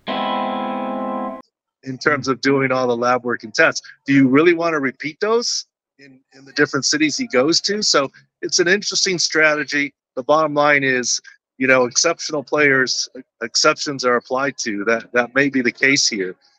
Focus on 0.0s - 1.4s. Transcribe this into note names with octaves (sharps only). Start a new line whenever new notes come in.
G#3 B3 C4 E4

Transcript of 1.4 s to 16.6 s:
in terms of doing all the lab work and tests. Do you really want to repeat those in, in the different cities he goes to? So it's an interesting strategy. The bottom line is, you know, exceptional players, exceptions are applied to. That that may be the case here.